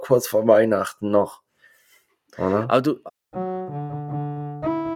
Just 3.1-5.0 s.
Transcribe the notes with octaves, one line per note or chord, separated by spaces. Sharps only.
F#3
D3
D3
E4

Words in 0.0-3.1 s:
kurz vor Weihnachten noch, oder? aber, du,